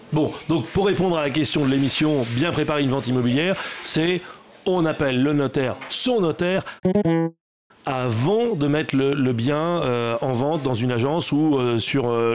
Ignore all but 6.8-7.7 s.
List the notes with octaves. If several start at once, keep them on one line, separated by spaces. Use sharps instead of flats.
F#3
G#3
E3